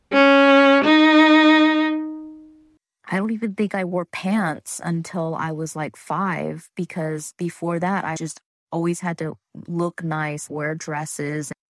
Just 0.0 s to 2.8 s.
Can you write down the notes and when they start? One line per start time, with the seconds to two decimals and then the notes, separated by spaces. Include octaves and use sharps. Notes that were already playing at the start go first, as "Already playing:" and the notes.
0.13 C#4
0.84 D#4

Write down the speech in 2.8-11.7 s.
I don't even think I wore pants until I was like five because before that, I just always had to look nice, wear dresses.